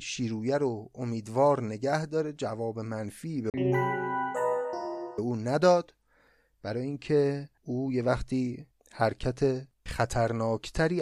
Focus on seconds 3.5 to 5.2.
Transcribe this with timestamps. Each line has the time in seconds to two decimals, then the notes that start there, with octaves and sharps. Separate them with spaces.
3.54 C3 F#3
3.72 G#4 G5 B5 F#6
4.35 B4 D#5 A5 A#5
4.73 F4